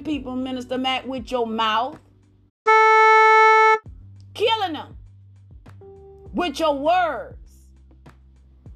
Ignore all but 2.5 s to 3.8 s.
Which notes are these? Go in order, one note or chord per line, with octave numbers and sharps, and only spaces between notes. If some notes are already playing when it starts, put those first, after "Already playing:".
A4